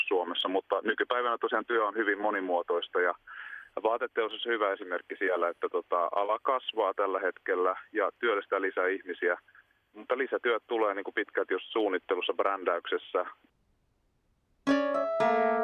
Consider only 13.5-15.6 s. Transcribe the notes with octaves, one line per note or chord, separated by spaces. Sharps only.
C#4 C#5 D5
E5
A3 A#3